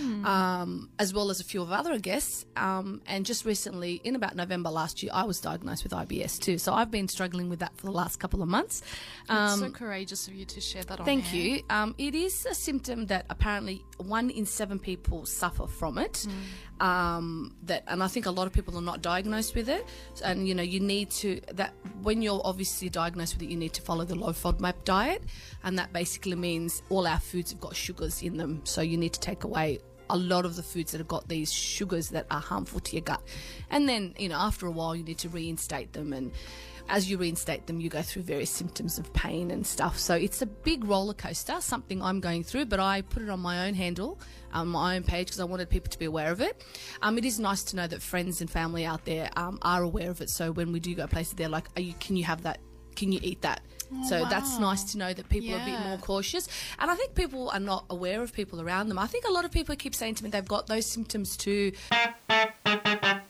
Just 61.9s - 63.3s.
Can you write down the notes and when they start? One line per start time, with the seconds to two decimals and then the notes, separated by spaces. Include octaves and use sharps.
61.92 A#3
62.30 A3
62.66 G#3
62.86 G#3
63.04 G3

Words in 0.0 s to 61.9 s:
um, as well as a few of other guests. Um, and just recently, in about November last year, I was diagnosed with IBS too. So I've been struggling with that for the last couple of months. It's so courageous of you to share that on Thank air. you. Um, it is a symptom that apparently one in seven people suffer from it. Um, that, and I think a lot of people are not diagnosed with it. And you know, you need to that when you're obviously diagnosed with it, you need to follow the low FODMAP diet, and that basically means all our foods have got sugars in them. So you need to take away a lot of the foods that have got these sugars that are harmful to your gut. And then, you know, after a while, you need to reinstate them. And as you reinstate them, you go through various symptoms of pain and stuff. So it's a big roller coaster, something I'm going through, but I put it on my own handle, um, my own page, because I wanted people to be aware of it. Um, it is nice to know that friends and family out there um, are aware of it. So when we do go places, they're like, are you, can you have that? Can you eat that? So that's wow. nice to know that people are a bit more cautious. And I think people are not aware of people around them. I think a lot of people keep saying to me they've got those symptoms too,